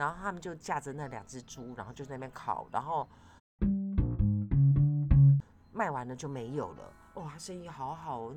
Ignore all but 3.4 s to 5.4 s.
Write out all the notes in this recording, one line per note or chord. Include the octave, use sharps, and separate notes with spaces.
G3
A#1
G#2
C#3
D3
C#3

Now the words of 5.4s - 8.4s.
卖完了就没有了，哇，生意好好哦！